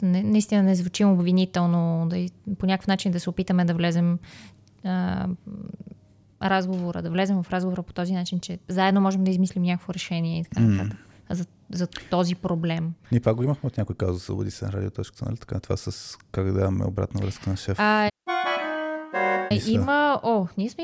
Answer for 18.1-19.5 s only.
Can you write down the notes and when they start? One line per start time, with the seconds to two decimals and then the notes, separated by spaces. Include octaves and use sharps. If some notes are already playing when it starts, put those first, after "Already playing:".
18.28 F4 F#5 C#6
18.45 D5 E5 G#5 B5 C#6
18.60 D#4
19.13 G3 A#3 F#4 C5 C#5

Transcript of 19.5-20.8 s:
Мисля. има... О, ние сме